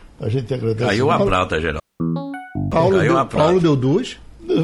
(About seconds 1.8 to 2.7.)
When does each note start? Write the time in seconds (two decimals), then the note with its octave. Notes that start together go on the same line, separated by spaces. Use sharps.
2.00 E2
2.16 C#4
2.34 F#5
2.55 G1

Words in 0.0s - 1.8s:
a gente agradece. Caiu a prata, Geraldo.